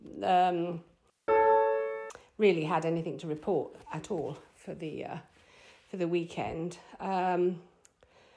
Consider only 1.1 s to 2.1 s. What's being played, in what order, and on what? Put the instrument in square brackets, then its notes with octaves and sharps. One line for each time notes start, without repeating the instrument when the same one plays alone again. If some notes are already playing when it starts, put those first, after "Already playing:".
[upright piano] A4 [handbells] C#5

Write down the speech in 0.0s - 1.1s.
um,